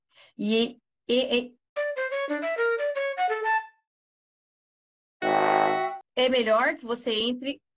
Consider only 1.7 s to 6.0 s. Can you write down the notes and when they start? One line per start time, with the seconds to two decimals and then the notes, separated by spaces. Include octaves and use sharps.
1.76 D5
1.96 C5
2.11 C#5
2.29 D4
2.42 E5
2.58 A#4
2.78 D5
2.95 C#5
3.17 F#5
3.29 A4
3.44 A5
5.22 G#1 F#4 E5 G5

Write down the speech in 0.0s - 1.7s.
E, e,